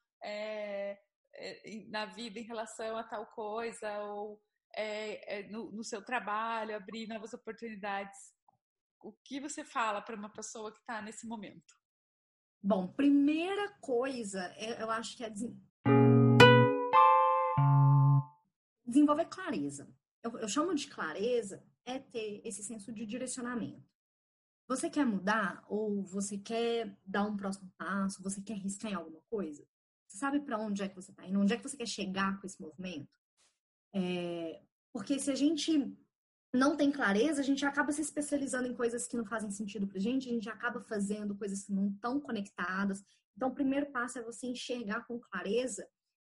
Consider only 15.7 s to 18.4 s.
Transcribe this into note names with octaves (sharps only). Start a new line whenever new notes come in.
B2 A#3 C#4 G#4
B4
C5 A5 C6 D6
C#3